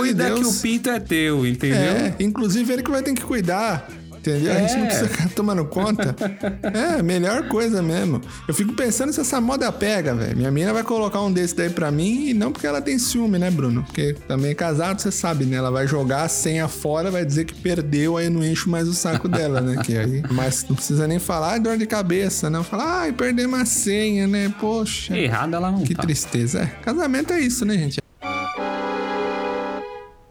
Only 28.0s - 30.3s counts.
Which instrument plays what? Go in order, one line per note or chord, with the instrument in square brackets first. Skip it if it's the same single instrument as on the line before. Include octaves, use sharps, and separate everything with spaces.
[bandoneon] G2 C#4 [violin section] F#5 D6
[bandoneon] G3 C4 D4 [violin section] G#4 B4 G#5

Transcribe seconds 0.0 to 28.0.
Cuida Deus. que o pinto é teu, entendeu? É, inclusive ele que vai ter que cuidar. Entendeu? A gente não É. precisa ficar tomando conta. É, melhor coisa mesmo. Eu fico pensando se essa moda pega, velho. Minha mina vai colocar um desse daí pra mim e não porque ela tem ciúme, né, Bruno? Porque também casado, você sabe, né? Ela vai jogar a senha fora, vai dizer que perdeu, aí eu não encho mais o saco dela, né? Que aí, mas não precisa nem falar, ai, dor de cabeça, não. Falar, ai, perdemos a senha, né? Poxa. Errada ela não Que tá. tristeza. É, casamento é isso, né, gente?